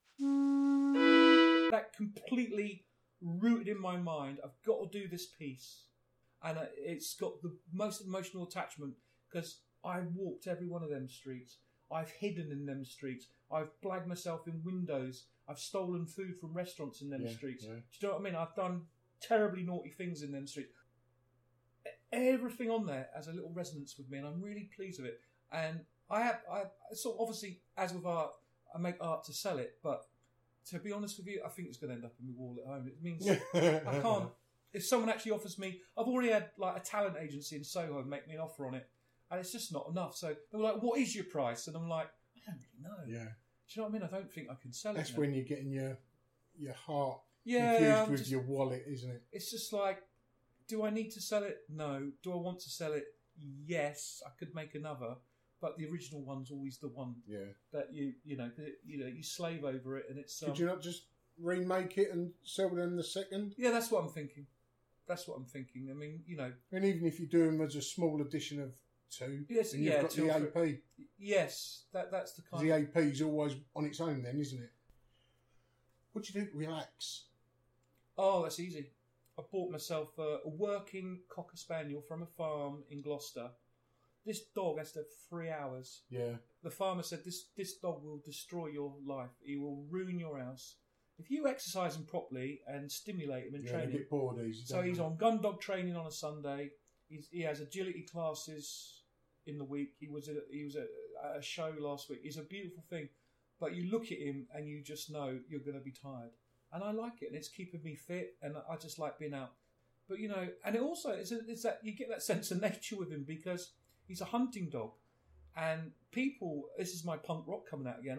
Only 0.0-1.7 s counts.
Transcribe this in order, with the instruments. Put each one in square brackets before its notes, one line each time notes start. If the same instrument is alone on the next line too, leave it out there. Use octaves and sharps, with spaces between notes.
[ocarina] C#4
[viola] E4 B4